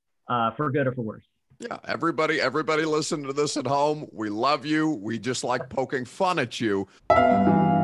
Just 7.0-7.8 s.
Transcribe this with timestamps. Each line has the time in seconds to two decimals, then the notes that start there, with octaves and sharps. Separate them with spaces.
7.10 E5
7.16 B3 F5
7.31 G2
7.47 E3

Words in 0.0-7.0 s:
uh, for good or for worse. Yeah, everybody, everybody listen to this at home. We love you. We just like poking fun at you.